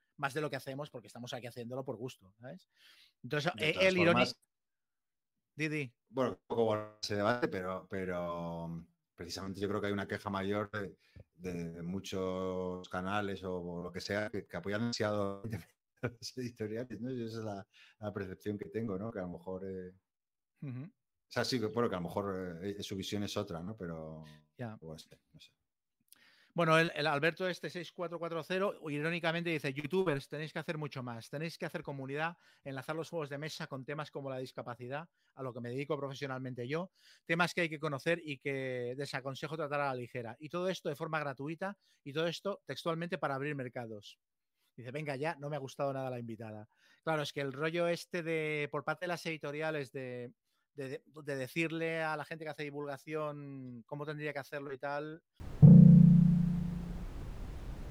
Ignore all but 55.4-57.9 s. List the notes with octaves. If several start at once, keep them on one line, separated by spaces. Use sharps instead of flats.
D3 F3 G#3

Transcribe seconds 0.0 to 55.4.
más de lo que hacemos porque estamos aquí haciéndolo por gusto. ¿sabes? Entonces, eh, el irónico. Didi. Bueno, un poco ese debate, pero, pero precisamente yo creo que hay una queja mayor de, muchos canales o, lo que sea que, apoyan demasiado las editoriales, ¿no? esa es la, percepción que tengo, ¿no? Que a lo mejor. Eh, o sea, sí, bueno, que a lo mejor eh, su visión es otra, ¿no? Pero. Ya. Bueno, el, Alberto este 6440 irónicamente dice, youtubers tenéis que hacer mucho más, tenéis que hacer comunidad, enlazar los juegos de mesa con temas como la discapacidad, a lo que me dedico profesionalmente yo, temas que hay que conocer y que desaconsejo tratar a la ligera. Y todo esto de forma gratuita y todo esto textualmente para abrir mercados. Dice, venga ya, no me ha gustado nada la invitada. Claro, es que el rollo este de, por parte de las editoriales, de de, decirle a la gente que hace divulgación cómo tendría que hacerlo y tal,